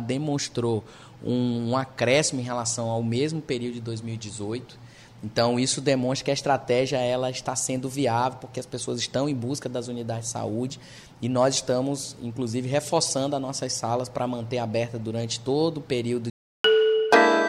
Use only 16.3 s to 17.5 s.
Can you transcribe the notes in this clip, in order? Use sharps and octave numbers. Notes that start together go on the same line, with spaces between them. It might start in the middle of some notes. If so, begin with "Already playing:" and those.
A4
G#3 A#3 D4 E4 G6 B6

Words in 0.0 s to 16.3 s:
demonstrou um, um acréscimo em relação ao mesmo período de 2018. Então isso demonstra que a estratégia ela está sendo viável porque as pessoas estão em busca das unidades de saúde e nós estamos inclusive reforçando as nossas salas para manter aberta durante todo o período